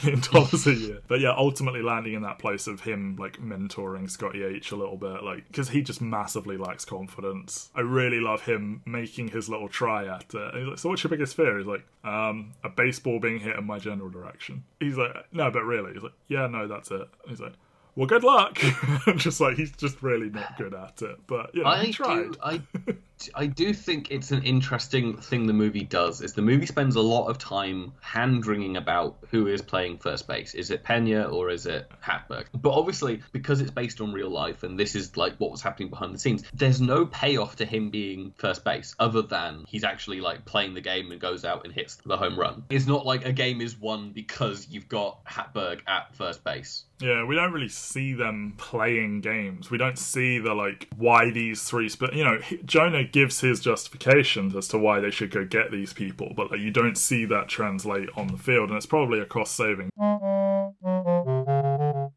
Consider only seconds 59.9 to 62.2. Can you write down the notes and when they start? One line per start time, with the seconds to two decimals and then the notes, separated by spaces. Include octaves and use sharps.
59.99 G#3
60.20 G3
60.83 F#3
61.04 F3
61.25 C3
61.46 C#3
61.62 C#3
61.78 D3
61.93 C#3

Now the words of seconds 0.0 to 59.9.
million dollars a year." But yeah, ultimately landing in that place of him like mentoring Scotty H a little bit, like because he just massively lacks confidence. I really love him making his little try at it. And he's like, "So what's your biggest fear?" He's like, um, "A baseball being hit in my general direction." He's like, "No, but really?" He's like, "Yeah, no, that's it." He's like. Well, good luck. I'm just like he's just really not good at it, but you know, I he tried. do, I, I do think it's an interesting thing the movie does. Is the movie spends a lot of time hand wringing about who is playing first base? Is it Pena or is it Hatteberg? But obviously, because it's based on real life and this is like what was happening behind the scenes, there's no payoff to him being first base other than he's actually like playing the game and goes out and hits the home run. It's not like a game is won because you've got Hatteberg at first base. Yeah, we don't really see them playing games. We don't see the like why these three. Sp- you know, Jonah gives his justifications as to why they should go get these people, but like you don't see that translate on the field, and it's probably a cost-saving